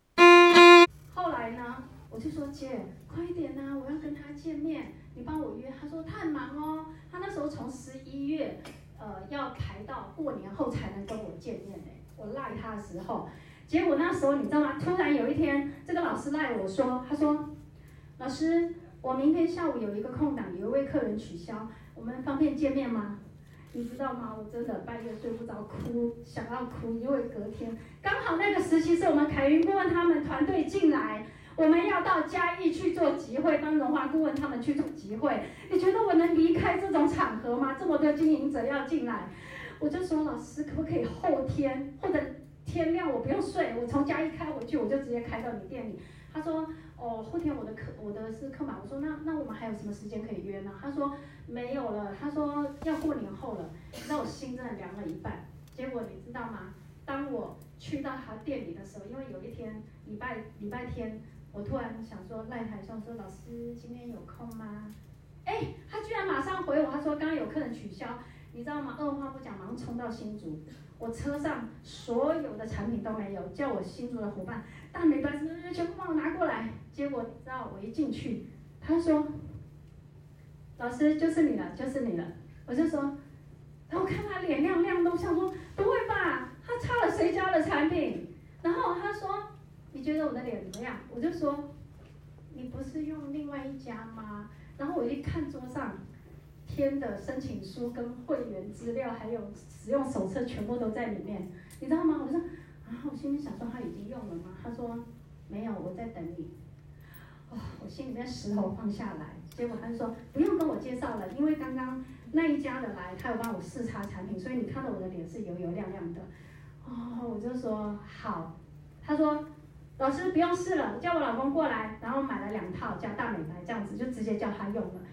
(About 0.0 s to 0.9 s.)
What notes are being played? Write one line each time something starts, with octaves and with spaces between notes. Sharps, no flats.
F4
F4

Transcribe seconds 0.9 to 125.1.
后来呢，我就说姐，快点呐、我要跟他见面，你帮我约。他说他很忙哦，他那时候从十一月。呃，要排到过年后才能跟我见面呢。我赖他的时候，结果那时候你知道吗？突然有一天，这个老师赖我说，他说：“老师，我明天下午有一个空档，有一位客人取消，我们方便见面吗？”你知道吗？我真的半夜睡不着，哭，想要哭，因为隔天刚好那个时期是我们凯云顾问他们团队进来。我们要到嘉义去做集会，帮荣华顾问他们去做集会。你觉得我能离开这种场合吗？这么多经营者要进来，我就说老师可不可以后天或者天亮我不用睡，我从嘉义开回去，我就直接开到你店里。他说哦，后天我的课我的是课满。我说那那我们还有什么时间可以约呢？他说没有了。他说要过年后了。那我心真的凉了一半。结果你知道吗？当我去到他店里的时候，因为有一天礼拜礼拜天。我突然想说，赖台上说，老师今天有空吗？哎，他居然马上回我，他说刚刚有客人取消，你知道吗？二话不讲，马上冲到新竹，我车上所有的产品都没有，叫我新竹的伙伴，大美白丝全部帮我拿过来。结果你知道，我一进去，他说，老师就是你了，就是你了。我就说，然后看他脸亮亮的，我想说不会吧，他插了谁家的产品？然后他说。你觉得我的脸怎么样？我就说，你不是用另外一家吗？然后我一看桌上填的申请书跟会员资料，还有使用手册，全部都在里面，你知道吗？我就说啊，我心里想说他已经用了吗？他说没有，我在等你。哦，我心里面石头放下来。结果他就说不用跟我介绍了，因为刚刚那一家的来，他有帮我试擦产品，所以你看到我的脸是油油亮亮的。哦，我就说好。他说。老师不用试了，叫我老公过来，然后买了两套加大美白，这样子就直接叫他用了。